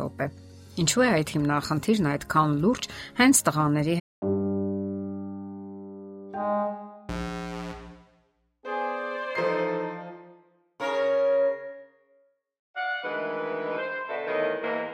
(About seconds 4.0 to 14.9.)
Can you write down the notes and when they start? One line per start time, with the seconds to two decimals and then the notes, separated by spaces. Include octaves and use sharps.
4.22 G2
6.34 G#3 G5
7.09 A#1
8.64 B3 G#4 C5 D5
9.35 E3 F3 D#4 A4 C7
10.80 C#3 A#4 C#5
12.76 D5 F5 F#5
13.04 D2 D#3 E3 G#3 B4
13.78 C5
14.09 B2 D3 A4 E5
14.27 E2 A2 D#3 D#5
14.62 E2 G#2 E3 A#3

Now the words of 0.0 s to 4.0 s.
րոպե։ Ինչու է այդ հիմնախնդիրն այդքան լուրջ հենց տղաների